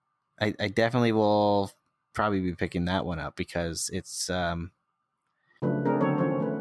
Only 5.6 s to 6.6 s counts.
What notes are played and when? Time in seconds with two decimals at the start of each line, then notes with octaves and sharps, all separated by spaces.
5.62 C#3 F3 F#3 A3 D4 B4
5.85 A3 C4 D4 G#4 A#4
6.01 D3 F#3 B3 C4 A4 C#5
6.18 D#3 F3 C#4 C5 C#5
6.40 A3 B4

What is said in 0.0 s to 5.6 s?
I, I definitely will probably be picking that one up because it's um,